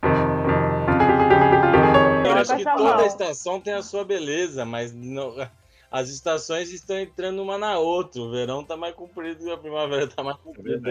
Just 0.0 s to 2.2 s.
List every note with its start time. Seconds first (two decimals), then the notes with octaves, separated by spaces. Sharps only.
0.03 F2 C3 D#3
0.44 F2 C3 D#3
0.87 F2 C#3 F4
1.00 G#4
1.09 G4
1.20 G#4
1.30 F2 C#3 G4
1.41 G#4
1.52 G4
1.63 F4
1.73 F2 D#3 G4
1.83 G#4
1.94 C#5
2.05 C#5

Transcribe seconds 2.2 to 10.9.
Eu acho que toda mão? estação tem a sua beleza, mas não... as estações estão entrando uma na outra. O verão tá mais comprido e a primavera tá mais comprida.